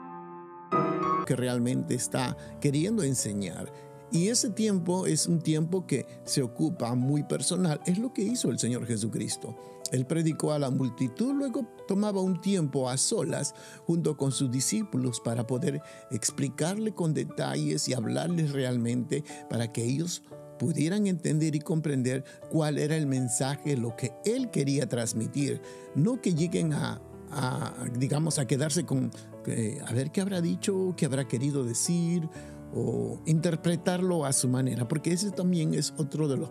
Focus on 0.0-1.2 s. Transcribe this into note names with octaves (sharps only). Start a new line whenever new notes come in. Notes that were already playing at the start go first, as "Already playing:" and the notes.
Already playing: F3 C4
D#3 F#3 B3 E4 D#6
C#6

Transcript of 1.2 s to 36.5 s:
que realmente está queriendo enseñar. Y ese tiempo es un tiempo que se ocupa muy personal. Es lo que hizo el Señor Jesucristo. Él predicó a la multitud, luego tomaba un tiempo a solas junto con sus discípulos para poder explicarle con detalles y hablarles realmente para que ellos pudieran entender y comprender cuál era el mensaje, lo que él quería transmitir. No que lleguen a, digamos, a quedarse con, eh, a ver qué habrá dicho, qué habrá querido decir o interpretarlo a su manera, porque ese también es otro de los